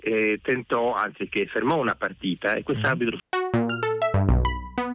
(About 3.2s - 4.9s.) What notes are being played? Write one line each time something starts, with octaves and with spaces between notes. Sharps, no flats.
F#4
A#2
F6
A4
E5
G2
B1
B5
B3